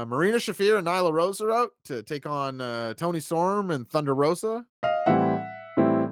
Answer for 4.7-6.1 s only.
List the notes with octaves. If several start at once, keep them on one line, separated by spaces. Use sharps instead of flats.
D#5 F5
A2 E3 G3 C4 E4 E5 F#5
A2 E3 G3 C4 E4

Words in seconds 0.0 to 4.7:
Marina Shafir and Nyla Rose are out to take on uh, Toni Storm and Thunder Rosa.